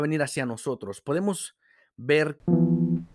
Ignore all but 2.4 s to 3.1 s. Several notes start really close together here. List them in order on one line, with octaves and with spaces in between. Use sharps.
F3 B3 E3